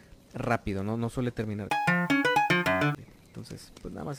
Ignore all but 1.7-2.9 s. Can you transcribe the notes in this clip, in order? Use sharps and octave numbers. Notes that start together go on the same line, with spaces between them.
G#5
F3
C#4
B4
G#5
F3
F#2
D3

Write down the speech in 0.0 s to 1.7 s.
rápido, ¿no? No suele terminar